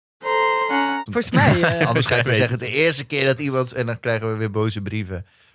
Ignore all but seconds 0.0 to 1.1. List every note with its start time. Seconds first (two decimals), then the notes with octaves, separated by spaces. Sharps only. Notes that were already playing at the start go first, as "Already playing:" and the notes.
0.24 A4 C5 A#5 C6
0.70 C#4 F#5 A#5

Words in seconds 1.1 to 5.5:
Want Volgens mij... eh, anders ga ik weer zeggen, de eerste keer dat iemand... En dan krijgen we weer boze brieven.